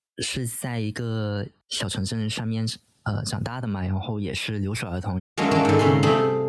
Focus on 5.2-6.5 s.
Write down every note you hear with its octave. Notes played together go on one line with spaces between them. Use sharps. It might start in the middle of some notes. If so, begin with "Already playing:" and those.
F#3 G#3 A#3 C#4 D4 E4
G#3 A#3 C#4 D4
G#2 D3
C3 C4 C#4 B5 C6
G3 A3 C4 F4 G#4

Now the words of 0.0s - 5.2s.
是在一个小城镇上面呃长大的嘛，然后也是留守儿童。